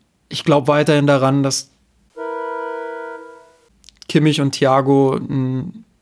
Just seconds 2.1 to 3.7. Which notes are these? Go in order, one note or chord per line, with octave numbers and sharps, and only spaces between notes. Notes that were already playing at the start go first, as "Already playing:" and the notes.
E4 A#4 B4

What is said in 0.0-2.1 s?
ich glaube weiterhin daran, dass